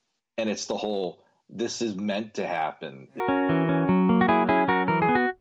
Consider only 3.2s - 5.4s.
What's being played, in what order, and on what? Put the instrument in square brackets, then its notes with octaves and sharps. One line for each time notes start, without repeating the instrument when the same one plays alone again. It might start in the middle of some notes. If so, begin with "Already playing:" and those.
Already playing: [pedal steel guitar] F#4 A#4
C#4
E3
C#4
F#3
A#3
F#4
F#3 E4 G#4
C#4 E4 G#4
F#3 F#4 A#4
E3 A#4
G#4
B3
F#4